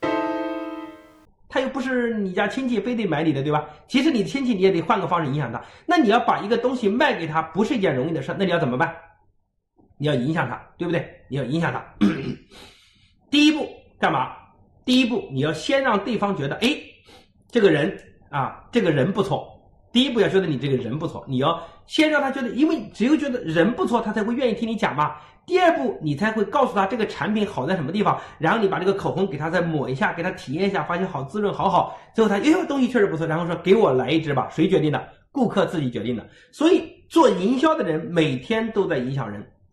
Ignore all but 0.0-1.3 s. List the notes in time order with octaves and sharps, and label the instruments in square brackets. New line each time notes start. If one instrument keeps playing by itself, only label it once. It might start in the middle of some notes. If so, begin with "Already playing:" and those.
[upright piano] D#4 E4 A4 C5 E5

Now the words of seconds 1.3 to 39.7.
他又不是你家亲戚，非得买你的，对吧？其实你亲戚你也得换个方式影响他。那你要把一个东西卖给他，不是一件容易的事。那你要怎么办？你要影响他，对不对？你要影响他。第一步干嘛？第一步你要先让对方觉得，哎，这个人啊，这个人不错。第一步要觉得你这个人不错，你要先让他觉得，因为只有觉得人不错，他才会愿意听你讲嘛。第二步，你才会告诉他这个产品好在什么地方，然后你把这个口红给他再抹一下，给他体验一下，发现好滋润，好好。最后他，哎呦，东西确实不错，然后说给我来一支吧。谁决定的？顾客自己决定的。所以做营销的人每天都在影响人，